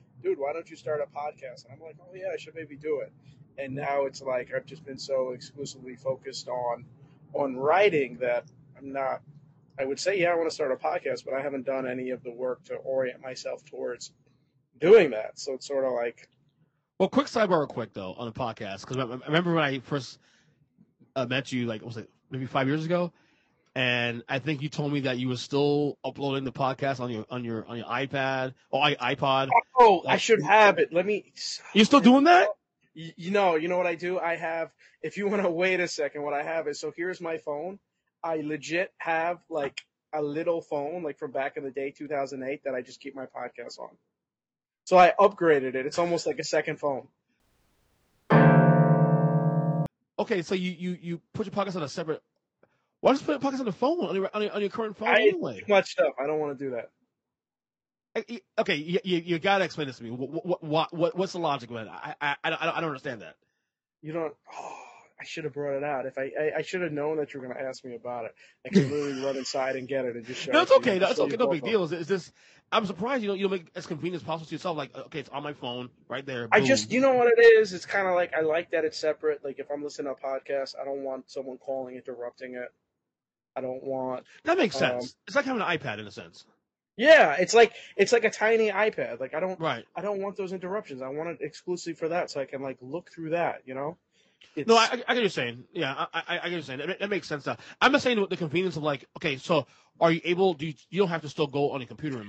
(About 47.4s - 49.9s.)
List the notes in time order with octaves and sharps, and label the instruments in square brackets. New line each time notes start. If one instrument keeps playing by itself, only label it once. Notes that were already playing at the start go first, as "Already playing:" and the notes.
[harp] D#2 D3 E3 A4 C5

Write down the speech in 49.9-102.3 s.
Okay, so you you you put your pockets on a separate. Why just put your pockets on the phone on your on your, on your current phone I, anyway? Too much stuff. I don't want to do that. Okay, you, you, you got to explain this to me. What, what, what, what's the logic of it? I, I, I, don't understand that. You don't. Oh, I should have brought it out. If I, I, I should have known that you were going to ask me about it. I could literally run inside and get it and just show. No, it's okay. That's okay. No big deal. Is this? I'm surprised you don't you don't make as convenient as possible to yourself. Like, okay, it's on my phone right there. Boom. I just, you know what it is. It's kind of like I like that it's separate. Like if I'm listening to a podcast, I don't want someone calling interrupting it. I don't want. That makes sense. Um, it's like having an iPad in a sense. Yeah, it's like it's like a tiny iPad. Like I don't, right. I don't want those interruptions. I want it exclusively for that, so I can like look through that. You know. It's, no, I, I, get what you're saying. Yeah, I, I, I get what you're saying. That, that makes sense. Now. I'm just saying the convenience of like, okay, so are you able? Do you, you don't have to still go on a computer?